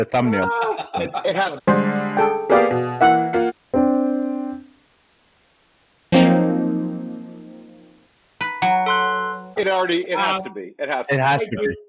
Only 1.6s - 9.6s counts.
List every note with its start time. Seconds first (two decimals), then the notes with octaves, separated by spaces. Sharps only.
1.67 D3 G3 G#3 C5
2.17 G#4 A4 G5
2.50 A#3 B3 G4 G#4 D5 F5
2.71 B2
3.01 E3 A#3 E5 F#5
3.33 A#3 F4 F#5
3.74 C4 D4
6.12 F3 F#3 A#3 C4 D#4
8.41 B4
8.62 F#3 F#5
8.86 A4 C6 F#6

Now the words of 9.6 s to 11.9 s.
It already. It has to be. It has. To It has to be.